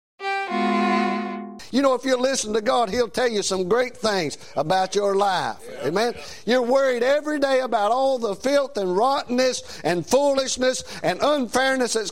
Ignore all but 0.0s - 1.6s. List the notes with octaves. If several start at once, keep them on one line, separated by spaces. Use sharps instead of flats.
G4 G5
G#3 B3 F4 F#4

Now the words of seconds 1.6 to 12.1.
You know, if you listen to God, He'll tell you some great things about your life. Yeah. Amen. You're worried every day about all the filth and rottenness and foolishness and unfairness that's